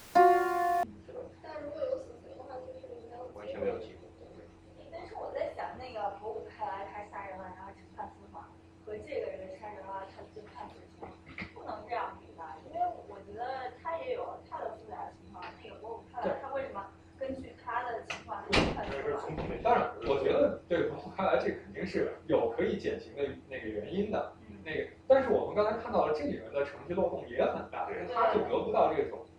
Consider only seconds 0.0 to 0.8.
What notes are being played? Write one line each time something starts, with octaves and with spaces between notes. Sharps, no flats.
F4 F#4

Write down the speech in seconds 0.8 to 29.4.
是吧？但如果有死刑的话，就是没有完全没有机会。但是我在想，那个博古开来他杀人了，然后只判死缓，和这个人杀人了，他就判死刑，不能这样比吧？因为我觉得他也有他的复杂情况。那个博古开来，他为什么根据他的情况他就判司法？当然，我觉得对博古开来这肯定是有可以减刑的那个原因的。那个，但是我们刚才看到了这里面的程序漏洞也很大，因为他就得不到这种